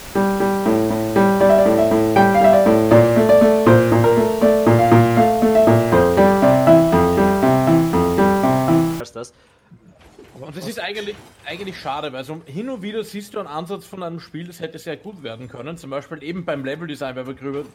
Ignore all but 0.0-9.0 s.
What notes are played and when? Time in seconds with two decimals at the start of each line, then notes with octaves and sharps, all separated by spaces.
0.15 G3
0.40 G3
0.66 A2
0.90 A2
1.16 G3
1.40 G3 D5
1.49 E5
1.58 D5
1.65 A2
1.78 E5
1.91 A2
2.16 G3 G5
2.34 F5
2.41 G3 E5
2.53 D5
2.66 A2
2.91 A#2 D5
3.16 A3
3.29 D5
3.41 A3
3.66 A#2 C5
3.92 A#2
4.04 A#4
4.17 A3
4.41 A3 D5
4.66 A#2
4.79 F5
4.91 A#2
5.17 A3 F5
5.42 A3
5.55 E5
5.67 A#2
5.92 F2 C5
6.17 G3 D5
6.42 C3 D5
6.67 E3 E5
6.92 F2
7.17 G3
7.42 C3
7.67 E3
7.93 F2
8.18 G3
8.43 C3
8.68 E3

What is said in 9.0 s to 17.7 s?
als das. Und das ist eigentlich, eigentlich schade, weil so hin und wieder siehst du einen Ansatz von einem Spiel, das hätte sehr gut werden können. Zum Beispiel eben beim Level-Design, weil wir darüber